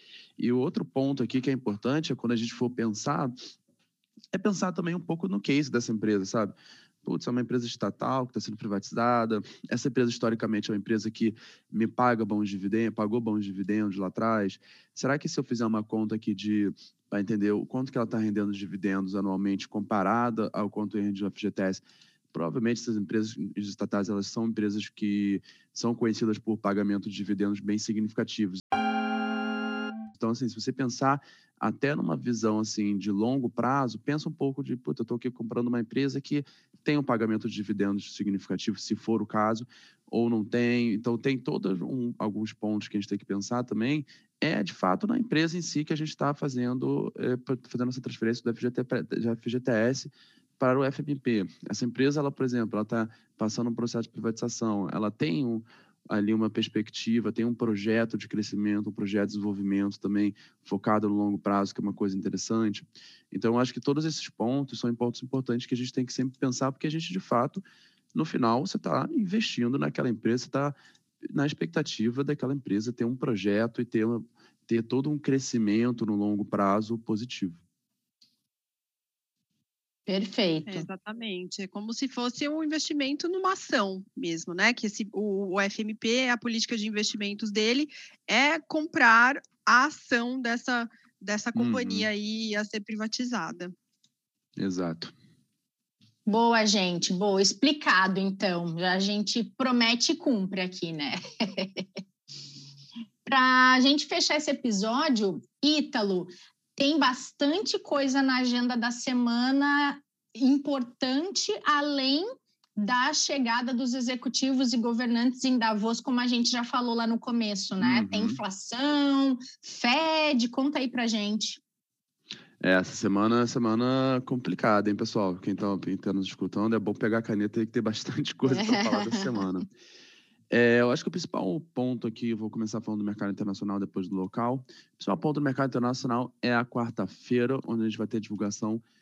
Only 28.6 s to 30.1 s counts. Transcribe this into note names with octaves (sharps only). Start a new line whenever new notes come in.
A3 C4 G#4 G5 F6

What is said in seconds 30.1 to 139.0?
Então, assim, se você pensar até numa visão assim de longo prazo, pensa um pouco de, puta, eu estou aqui comprando uma empresa que tem um pagamento de dividendos significativo, se for o caso, ou não tem. Então, tem todos um, alguns pontos que a gente tem que pensar também. É, de fato, na empresa em si que a gente está fazendo, é, fazendo essa transferência do FGT, FGTS para o FMP. Essa empresa, ela, por exemplo, ela está passando um processo de privatização, ela tem um, ali uma perspectiva, tem um projeto de crescimento, um projeto de desenvolvimento também focado no longo prazo, que é uma coisa interessante. Então, eu acho que todos esses pontos são pontos importantes que a gente tem que sempre pensar, porque a gente, de fato, no final, você está investindo naquela empresa, você está na expectativa daquela empresa ter um projeto e ter, ter todo um crescimento no longo prazo positivo. Perfeito. É, exatamente. É como se fosse um investimento numa ação mesmo, né? Que esse, o, o FMP, a política de investimentos dele é comprar a ação dessa, dessa companhia uhum. aí a ser privatizada. Exato. Boa, gente. Boa. Explicado, então. A gente promete e cumpre aqui, né? Para a gente fechar esse episódio, Ítalo, tem bastante coisa na agenda da semana importante, além da chegada dos executivos e governantes em Davos, como a gente já falou lá no começo, né? Uhum. Tem inflação, Fed, conta aí pra gente. É, essa semana é semana complicada, hein, pessoal? Quem está tá nos escutando, é bom pegar a caneta e ter bastante coisa para falar dessa semana. É, eu acho que o principal ponto aqui, vou começar falando do mercado internacional depois do local. O principal ponto do mercado internacional é a quarta-feira, onde a gente vai ter divulgação